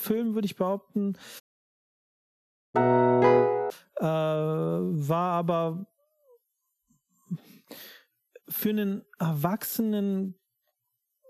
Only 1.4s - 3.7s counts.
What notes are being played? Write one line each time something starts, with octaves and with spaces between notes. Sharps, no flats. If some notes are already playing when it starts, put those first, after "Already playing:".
B2 E5 F#5 A#5
G#4 B4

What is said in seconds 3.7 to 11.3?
äh, war aber für einen Erwachsenen